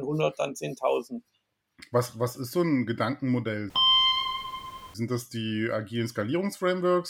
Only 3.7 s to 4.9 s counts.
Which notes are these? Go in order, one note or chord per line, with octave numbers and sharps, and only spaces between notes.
C6